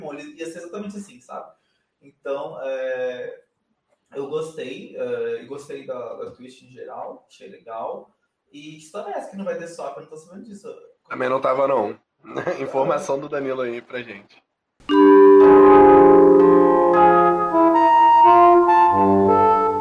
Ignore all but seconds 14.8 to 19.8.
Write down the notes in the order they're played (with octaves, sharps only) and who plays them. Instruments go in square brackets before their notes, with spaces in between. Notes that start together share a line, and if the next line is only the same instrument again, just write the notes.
[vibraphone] D4 G4 B5
[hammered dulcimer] C#3 F3 G#3
F3
G#4 F5
[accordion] E4
A#5
F4
A5
G2
A4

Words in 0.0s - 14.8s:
mão, ia ser exatamente assim, sabe? Então, é, eu gostei, e gostei da, da Twitch em geral, achei legal. E que história é essa que não vai ter swap? Eu não tô sabendo disso. Também não tava, não. Informação do Danilo aí pra gente.